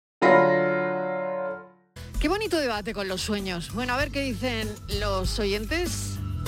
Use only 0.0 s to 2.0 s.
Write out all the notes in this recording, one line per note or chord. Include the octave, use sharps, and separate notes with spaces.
D3 F#3 F4 B5 A#6